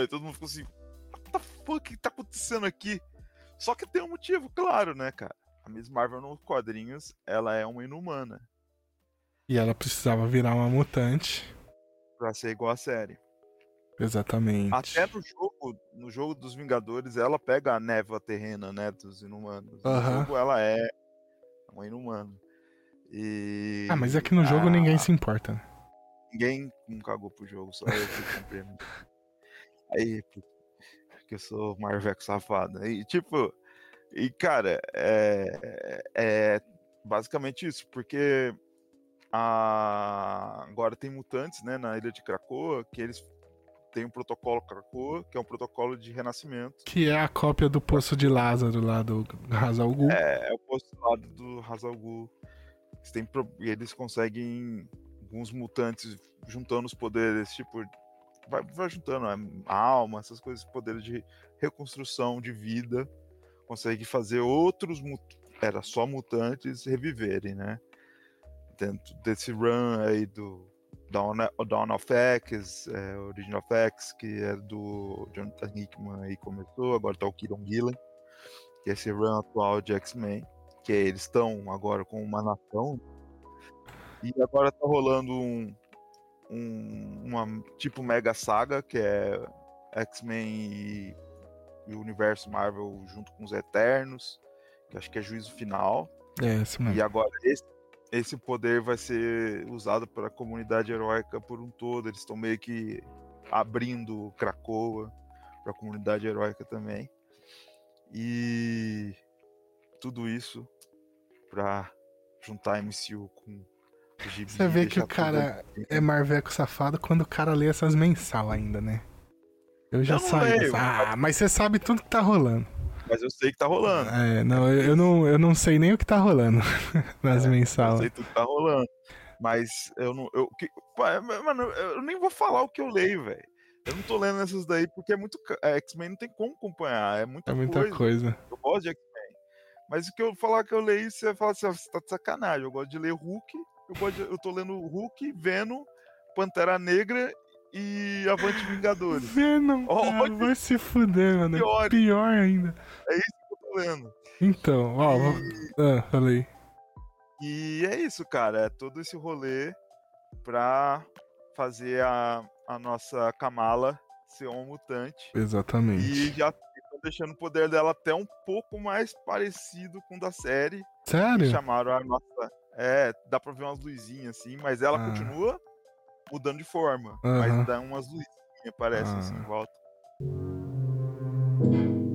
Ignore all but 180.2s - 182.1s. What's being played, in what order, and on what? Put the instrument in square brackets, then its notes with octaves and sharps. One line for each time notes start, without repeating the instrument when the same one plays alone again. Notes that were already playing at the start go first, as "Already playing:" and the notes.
Already playing: [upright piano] D#2 C#3 F#3
[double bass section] F#2
C3
[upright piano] G#2 D#3 G#3 B3 E4